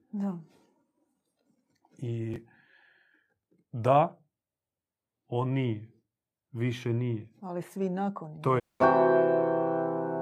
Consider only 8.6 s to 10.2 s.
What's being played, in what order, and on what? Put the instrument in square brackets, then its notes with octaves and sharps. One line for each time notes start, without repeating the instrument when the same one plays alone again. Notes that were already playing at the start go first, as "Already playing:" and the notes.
[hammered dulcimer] C3 E3 F#4 G5